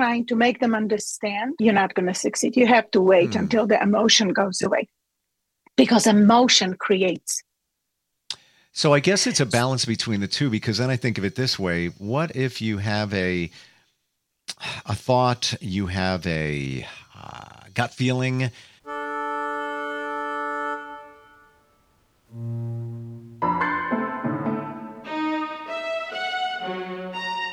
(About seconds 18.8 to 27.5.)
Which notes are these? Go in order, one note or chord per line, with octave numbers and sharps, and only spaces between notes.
D4 A4
A#2
F2 D4 A#5 B5
C6 F#6 G6 A6 C7 C#7
A3 C4
A2 D3 D#3
A3
D#4
E5
F#5
F#3
A#5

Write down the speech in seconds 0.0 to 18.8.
trying to make them understand, you're not going to succeed. You have to wait mm. until the emotion goes away because emotion creates. So I guess it's a balance between the two because then I think of it this way. What if you have a a thought, you have a uh, gut feeling,